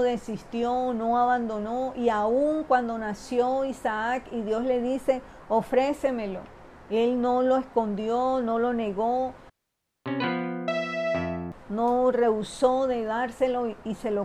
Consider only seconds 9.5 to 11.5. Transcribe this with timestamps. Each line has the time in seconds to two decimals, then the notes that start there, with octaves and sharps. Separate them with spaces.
10.06 C3 C#4
10.20 F3 B3 B4
10.68 E5
11.15 F2